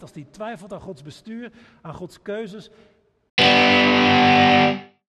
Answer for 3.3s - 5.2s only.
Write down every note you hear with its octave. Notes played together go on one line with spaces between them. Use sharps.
G3 B3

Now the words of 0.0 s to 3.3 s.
als hij twijfelt aan Gods bestuur, aan Gods keuzes.